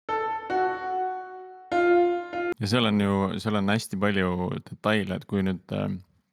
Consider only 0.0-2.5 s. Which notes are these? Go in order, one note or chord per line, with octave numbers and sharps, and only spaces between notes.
A4
F#4
F4
F4